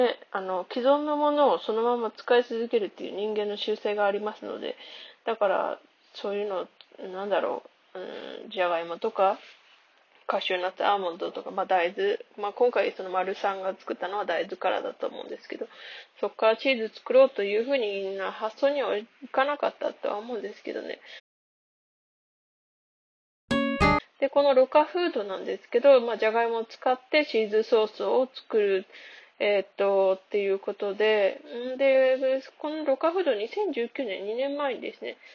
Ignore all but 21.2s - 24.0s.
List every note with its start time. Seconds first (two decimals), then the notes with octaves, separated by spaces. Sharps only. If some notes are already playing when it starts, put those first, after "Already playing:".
23.51 A#3 C#4 C#5
23.80 D#1 D2 G3 D4 G#4 D#5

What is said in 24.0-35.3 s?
で、このロカフードなんですけど、まあじゃがいもを使ってチーズソースを作る、えー、っと、っていうことで、で、このロカフード2019年、2年前にですね、